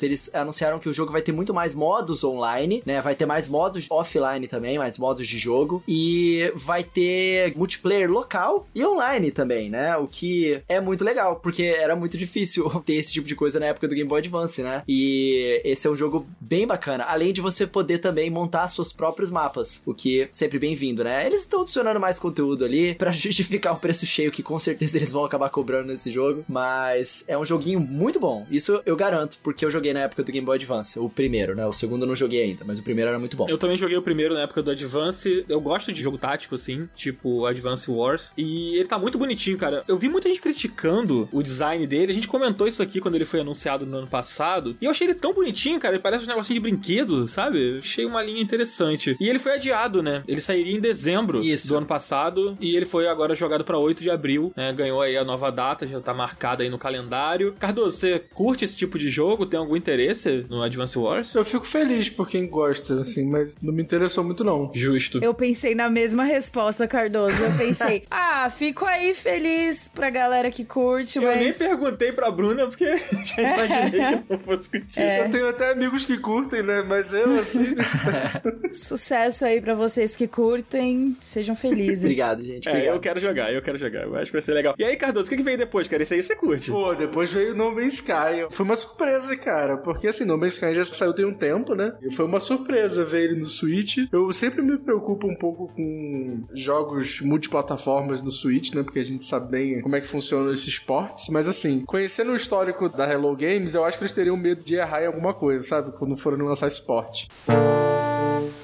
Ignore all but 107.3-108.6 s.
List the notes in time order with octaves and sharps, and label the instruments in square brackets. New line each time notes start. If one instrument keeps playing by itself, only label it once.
[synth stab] A#2 [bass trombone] D3 [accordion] D4
[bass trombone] D3